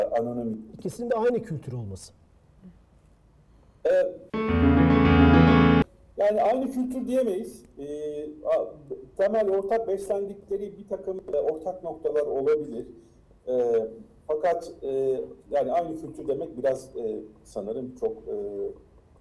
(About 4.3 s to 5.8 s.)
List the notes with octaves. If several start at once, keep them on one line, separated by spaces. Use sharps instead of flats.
A3
E2
C#3
E3
A3
E2
C#3
E3
A3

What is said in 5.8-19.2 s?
yani aynı kültür diyemeyiz. E, temel ortak beslendikleri bir takım e, ortak noktalar olabilir. E, fakat e, yani aynı kültür demek biraz e, sanırım çok e,